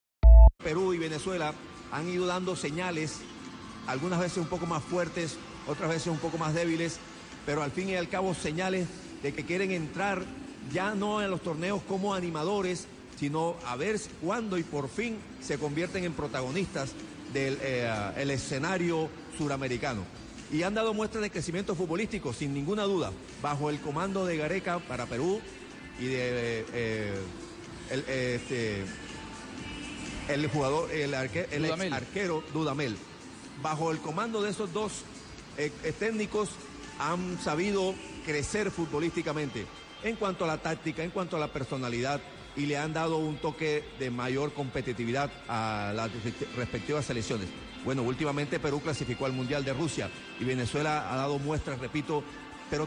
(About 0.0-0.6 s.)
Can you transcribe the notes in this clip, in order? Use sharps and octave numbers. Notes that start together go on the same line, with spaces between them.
A1